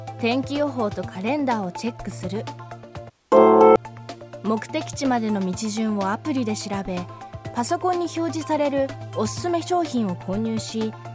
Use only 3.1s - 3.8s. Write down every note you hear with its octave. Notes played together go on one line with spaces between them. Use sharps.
A2 F#3 A3 C5
A4